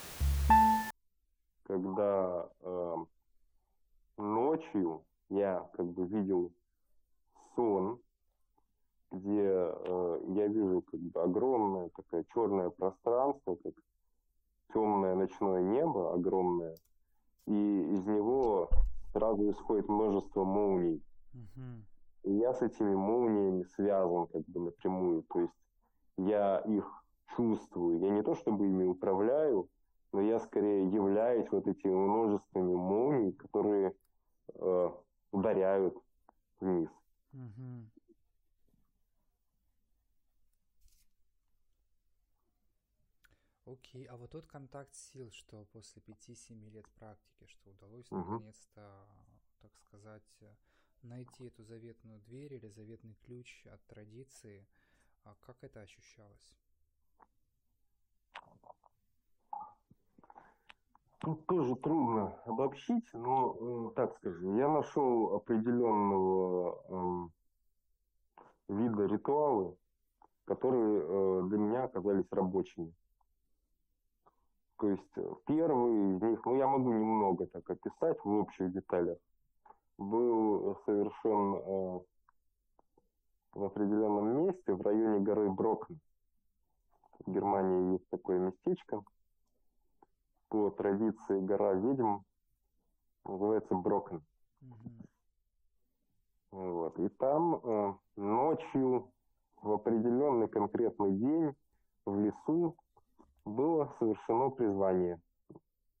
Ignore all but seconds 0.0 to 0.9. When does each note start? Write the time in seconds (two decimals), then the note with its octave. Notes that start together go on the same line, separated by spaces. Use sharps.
0.20 C#2
0.50 A3 A5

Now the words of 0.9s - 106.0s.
когда э, ночью я как бы видел сон, где э, я вижу как бы огромное такое черное пространство, как темное ночное небо огромное, и из него сразу исходит множество молний. Мгм. И я с этими молниями связан как бы напрямую. То есть я их чувствую. Я не то чтобы ими управляю, но я скорее являюсь вот этими множествами молний, которые э, ударяют вниз. Мгм. Окей, а вот тот контакт сил, что после 5-7 лет практики, что удалось Мгм. наконец-то, так сказать, найти эту заветную дверь или заветный ключ от традиции, а как это ощущалось? Тут тоже трудно обобщить, но э, так скажу, я нашел определенного эм, вида ритуалы, которые э, для меня оказались рабочими. То есть э, первый из них, ну я могу немного так описать в общих деталях, был совершен э, в определенном месте в районе горы Брокн. В Германии есть такое местечко. По традиции гора ведьм называется Брокн. Мгм. Вот. И там э, ночью в определенный конкретный день в лесу было совершено призвание.